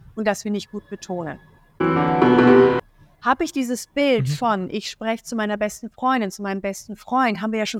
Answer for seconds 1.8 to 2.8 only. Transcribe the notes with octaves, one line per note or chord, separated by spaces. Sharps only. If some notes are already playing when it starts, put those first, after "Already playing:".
Already playing: E3 F#3 C4
D3
B2
B2
C3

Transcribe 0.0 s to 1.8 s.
und dass wir nicht gut betonen.